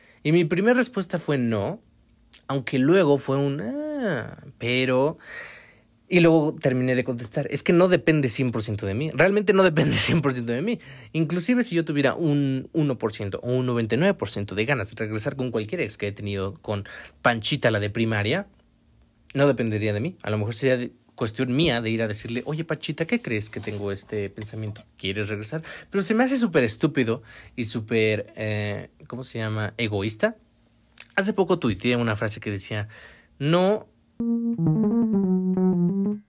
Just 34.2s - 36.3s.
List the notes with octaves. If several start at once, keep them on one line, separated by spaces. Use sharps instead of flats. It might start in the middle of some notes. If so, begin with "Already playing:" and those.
Already playing: A#3
E3
D#3
A3
G#3
A#3
A3
G3
F#3
F#3
F3
G3
G#3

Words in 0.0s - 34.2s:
Y mi primera respuesta fue no, aunque luego fue un, ah, pero... Y luego terminé de contestar, es que no depende 100% de mí, realmente no depende 100% de mí. Inclusive si yo tuviera un 1% o un 99% de ganas de regresar con cualquier ex que he tenido con Panchita, la de primaria, no dependería de mí. A lo mejor sería cuestión mía de ir a decirle, oye Panchita, ¿qué crees que tengo este pensamiento? ¿Quieres regresar? Pero se me hace súper estúpido y súper, eh, ¿cómo se llama? Egoísta. Hace poco tuiteé una frase que decía, no